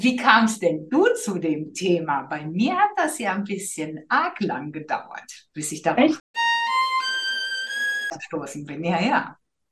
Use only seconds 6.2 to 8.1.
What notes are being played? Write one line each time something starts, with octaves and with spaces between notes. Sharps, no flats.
A#5
C6
G6
G#6